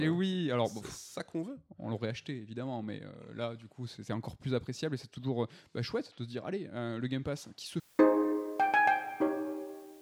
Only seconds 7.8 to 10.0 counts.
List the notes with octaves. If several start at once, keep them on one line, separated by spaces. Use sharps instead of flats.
D#4 G#4 C5
G5
G#5
G5
D#4 G4 C#5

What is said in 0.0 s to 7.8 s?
Et oui, alors bon, c'est ça qu'on veut. on l'aurait acheté évidemment, mais euh, là du coup c'est c'est encore plus appréciable et c'est toujours euh, bah, chouette de se dire allez, euh, le Game Pass qui se